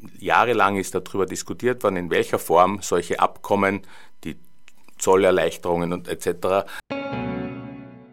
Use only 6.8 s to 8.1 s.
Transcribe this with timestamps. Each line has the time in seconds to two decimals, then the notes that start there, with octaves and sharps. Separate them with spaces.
6.92 C#4
7.12 C#2 B2 F#3 A3